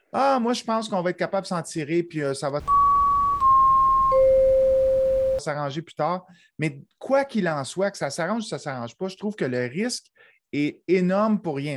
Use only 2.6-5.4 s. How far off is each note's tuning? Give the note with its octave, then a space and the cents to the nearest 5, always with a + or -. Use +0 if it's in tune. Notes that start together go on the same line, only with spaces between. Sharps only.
C#6 +35
C6 +35
C5 +20